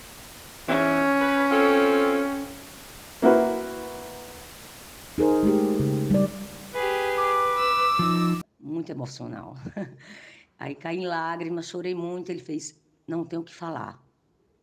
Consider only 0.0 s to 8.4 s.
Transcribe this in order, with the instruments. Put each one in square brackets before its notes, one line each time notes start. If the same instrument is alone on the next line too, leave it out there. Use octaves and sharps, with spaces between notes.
[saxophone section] E2 G#2 E3 [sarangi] C#4
[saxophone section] B4
C4 F4 A4
[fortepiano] A#3 E4 F#4 B4
[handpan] D#4 G#4 A#4 C5
G#3 A3 G4
C#3
G3 D5
[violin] G4 G#4 [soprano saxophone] B4
[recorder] D6
[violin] E6
[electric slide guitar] F3 D#4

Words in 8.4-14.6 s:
muito emocional. Aí caí em lágrimas, chorei muito. Ele fez, não tenho o que falar.